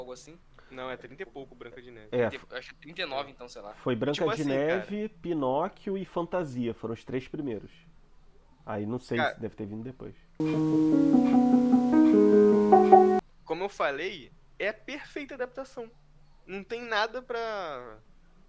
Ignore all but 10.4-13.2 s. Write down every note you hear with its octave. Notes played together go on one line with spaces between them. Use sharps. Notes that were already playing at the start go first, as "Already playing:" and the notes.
Already playing: D#3
D#3
D#3
C#4
B3
B3
B3
B3
D#4
G#3
G#3
G#3
F#4
F#4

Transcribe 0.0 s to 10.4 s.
algo assim. Não, é 30 e pouco Branca de Neve. É, Eu Acho que 39, então, sei lá. foi Branca Tipo de assim, Neve, Pinóquio e Fantasia. Foram os três primeiros. Aí não sei Cara- se deve ter vindo depois.